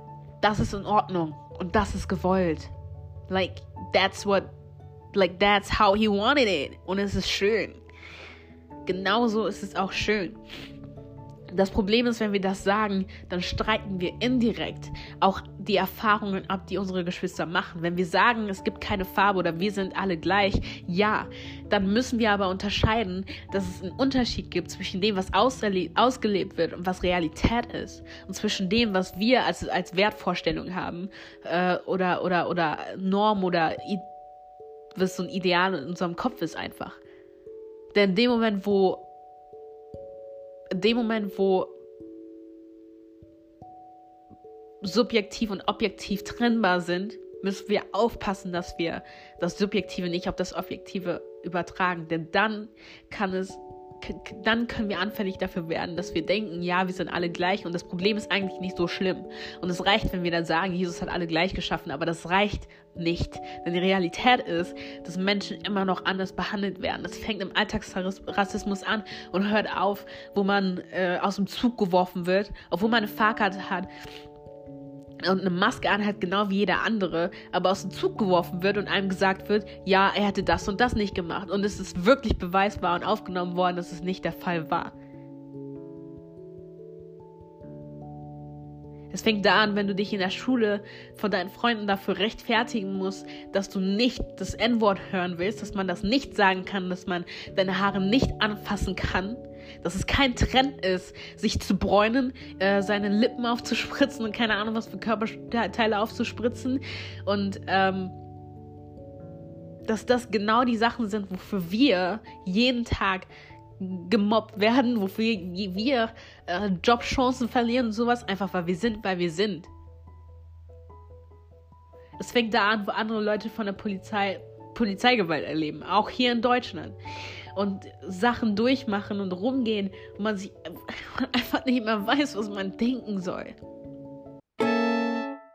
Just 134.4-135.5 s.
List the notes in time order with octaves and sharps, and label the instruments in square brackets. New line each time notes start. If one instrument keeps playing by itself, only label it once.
[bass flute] A#3 [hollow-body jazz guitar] C#4 A4 [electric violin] E5 A5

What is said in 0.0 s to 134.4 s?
Das ist in Ordnung und das ist gewollt. Like, that's what, like, that's how he wanted it. Und es ist schön genauso ist es auch schön. Das Problem ist, wenn wir das sagen, dann streiten wir indirekt auch die Erfahrungen ab, die unsere Geschwister machen. Wenn wir sagen, es gibt keine Farbe oder wir sind alle gleich, ja, dann müssen wir aber unterscheiden, dass es einen Unterschied gibt zwischen dem, was ausgelebt wird und was Realität ist. Und zwischen dem, was wir als, als Wertvorstellung haben äh, oder, oder, oder Norm oder was so ein Ideal in unserem Kopf ist einfach. Denn in dem Moment, wo in dem Moment, wo subjektiv und objektiv trennbar sind, müssen wir aufpassen, dass wir das Subjektive nicht auf das Objektive übertragen. Denn dann kann es dann können wir anfällig dafür werden, dass wir denken, ja, wir sind alle gleich und das Problem ist eigentlich nicht so schlimm. Und es reicht, wenn wir dann sagen, Jesus hat alle gleich geschaffen, aber das reicht nicht. Denn die Realität ist, dass Menschen immer noch anders behandelt werden. Das fängt im Alltagsrassismus an und hört auf, wo man äh, aus dem Zug geworfen wird, obwohl man eine Fahrkarte hat und eine Maske anhat, genau wie jeder andere, aber aus dem Zug geworfen wird und einem gesagt wird, ja, er hätte das und das nicht gemacht. Und es ist wirklich beweisbar und aufgenommen worden, dass es nicht der Fall war. Es fängt da an, wenn du dich in der Schule von deinen Freunden dafür rechtfertigen musst, dass du nicht das N-Wort hören willst, dass man das nicht sagen kann, dass man deine Haare nicht anfassen kann, dass es kein Trend ist, sich zu bräunen, äh, seine Lippen aufzuspritzen und keine Ahnung was für Körperteile aufzuspritzen und ähm, dass das genau die Sachen sind, wofür wir jeden Tag gemobbt werden, wofür wir äh, Jobchancen verlieren und sowas, einfach weil wir sind, weil wir sind. Es fängt da an, wo andere Leute von der Polizei Polizeigewalt erleben, auch hier in Deutschland. Und Sachen durchmachen und rumgehen, wo man sich einfach nicht mehr weiß, was man denken soll.